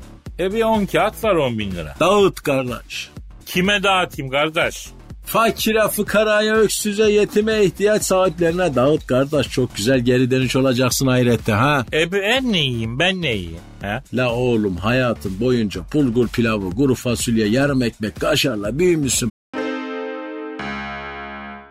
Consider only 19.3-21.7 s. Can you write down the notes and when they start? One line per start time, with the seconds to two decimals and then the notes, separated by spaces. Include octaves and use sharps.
19.54 C4 D#4 A4 C5
20.59 C#2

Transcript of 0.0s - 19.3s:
E bir 10 kağıt var 10 bin lira. Dağıt kardeş. Kime dağıtayım kardeş? Fakire, fıkaraya, öksüze, yetime, ihtiyaç sahiplerine dağıt kardeş. Çok güzel geri dönüş olacaksın ahirette ha. E ben ne yiyeyim ben ne yiyeyim? He? La oğlum hayatın boyunca bulgur pilavı, kuru fasulye, yarım ekmek, kaşarla büyümüşsün.